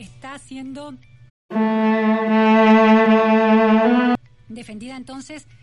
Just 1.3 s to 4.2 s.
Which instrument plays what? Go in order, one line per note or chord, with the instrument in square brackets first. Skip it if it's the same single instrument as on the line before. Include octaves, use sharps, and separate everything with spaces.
[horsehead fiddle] A3
A3
A3
B3